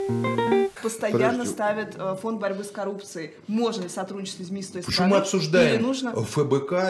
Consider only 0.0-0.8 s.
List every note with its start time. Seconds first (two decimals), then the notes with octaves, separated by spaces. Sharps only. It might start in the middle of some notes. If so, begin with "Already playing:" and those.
Already playing: G4
0.09 A#2
0.24 A#3 C5
0.38 A#4
0.47 A#3 G4